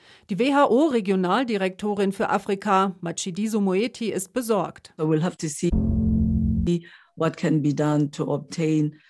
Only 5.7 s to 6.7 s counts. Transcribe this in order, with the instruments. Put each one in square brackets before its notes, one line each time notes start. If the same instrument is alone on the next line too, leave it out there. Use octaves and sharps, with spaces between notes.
[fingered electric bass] D1 C2 F2 A3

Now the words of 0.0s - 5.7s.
Die WHO-Regionaldirektorin für Afrika, Matshidiso Moeti, ist besorgt. So we'll